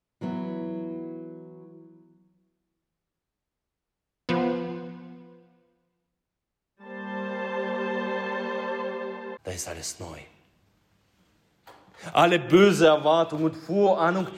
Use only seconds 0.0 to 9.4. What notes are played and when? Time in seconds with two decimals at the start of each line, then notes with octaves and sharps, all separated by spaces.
0.21 E3 F#3 B3 E4
4.29 F3 B3
6.82 G3 A#3 C5 A5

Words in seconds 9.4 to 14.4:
Da ist alles neu. Alle böse Erwartung und Vorahnung,